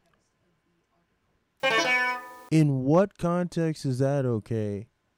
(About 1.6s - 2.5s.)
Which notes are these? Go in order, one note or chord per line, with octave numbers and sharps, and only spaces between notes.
C4
A3
E4
B3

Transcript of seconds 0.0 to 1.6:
context of the article.